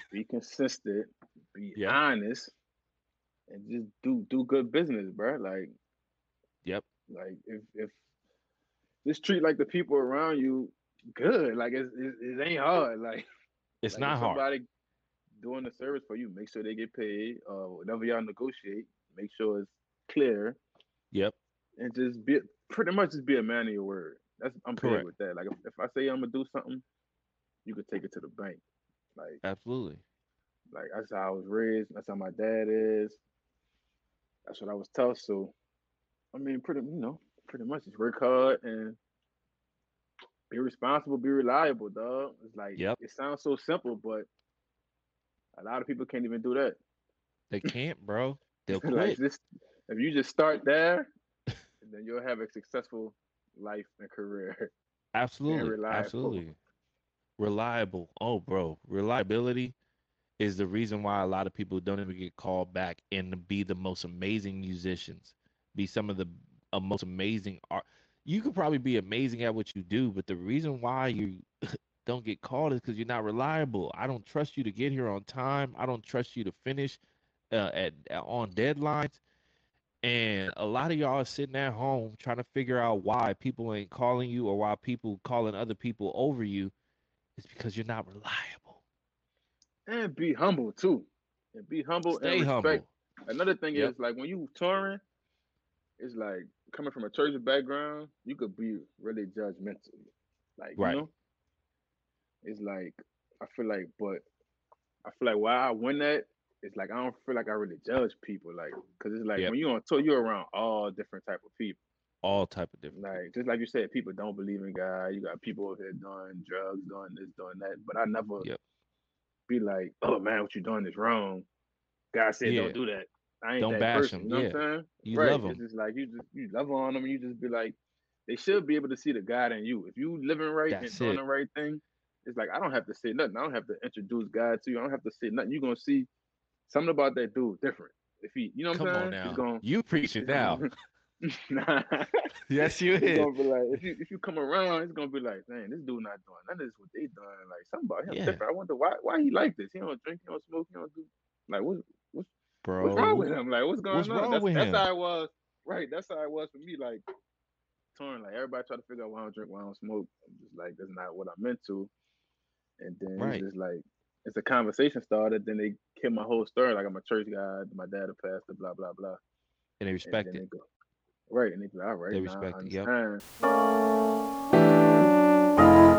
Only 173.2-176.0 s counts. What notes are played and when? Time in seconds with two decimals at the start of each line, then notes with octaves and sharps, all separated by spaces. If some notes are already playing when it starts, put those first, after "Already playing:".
173.43 A3 A#3 C#4 D5
174.53 E3 A3 D4 G4
175.01 F#3
175.57 F1 G#3 E4 D#5 F5